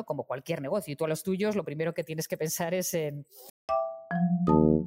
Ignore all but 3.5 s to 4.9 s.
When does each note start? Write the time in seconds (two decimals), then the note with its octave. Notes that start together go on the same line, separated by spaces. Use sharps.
3.69 E5 G5 D6
4.11 F3 F#3
4.47 D#2 A5 D#6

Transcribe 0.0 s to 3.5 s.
Como cualquier negocio. Y tú a los tuyos, lo primero que tienes que pensar es en,